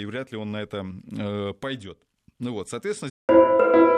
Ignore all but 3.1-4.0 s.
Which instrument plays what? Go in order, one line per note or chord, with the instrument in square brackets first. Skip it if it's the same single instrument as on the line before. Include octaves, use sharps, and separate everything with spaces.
[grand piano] E4 [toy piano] C5
[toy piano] B4
[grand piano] E4